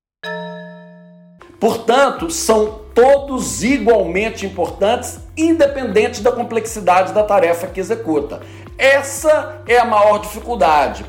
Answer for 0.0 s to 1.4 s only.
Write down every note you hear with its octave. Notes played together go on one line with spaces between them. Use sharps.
F3 A4 D#5 A#5 E6 A6